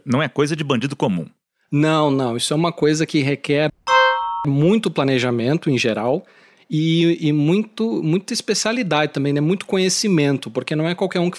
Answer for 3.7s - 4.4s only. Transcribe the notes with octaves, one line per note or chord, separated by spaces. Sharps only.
C5 A#5 C#6 E6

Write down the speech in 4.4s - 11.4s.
muito planejamento em geral e, e muito, muita especialidade também, né? muito conhecimento, porque não é qualquer um que